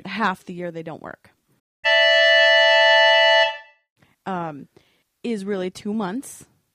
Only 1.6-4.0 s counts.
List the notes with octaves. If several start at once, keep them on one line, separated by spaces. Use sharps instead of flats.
D5 E5 A5